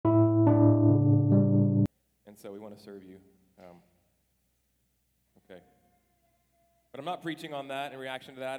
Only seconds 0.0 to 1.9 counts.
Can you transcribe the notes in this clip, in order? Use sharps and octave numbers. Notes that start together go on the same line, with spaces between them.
A2 E4
A2 D4
C#3
G3